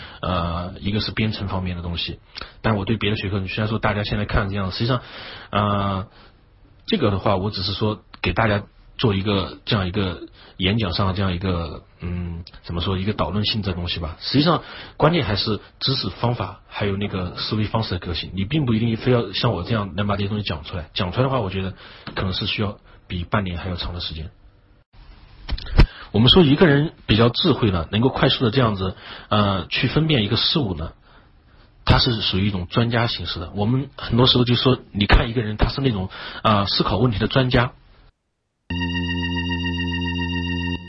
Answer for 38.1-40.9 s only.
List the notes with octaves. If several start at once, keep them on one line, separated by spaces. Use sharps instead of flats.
F2 A#5